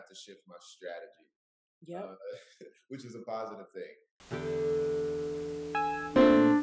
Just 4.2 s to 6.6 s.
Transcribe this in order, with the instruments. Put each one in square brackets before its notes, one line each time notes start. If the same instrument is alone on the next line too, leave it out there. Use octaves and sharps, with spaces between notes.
[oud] E2 D3 G4
[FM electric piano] G#5 E6
[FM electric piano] A#2 A3 [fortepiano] C4 [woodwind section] D4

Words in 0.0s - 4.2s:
have to shift my strategy. Yeah uh, which is a positive thing.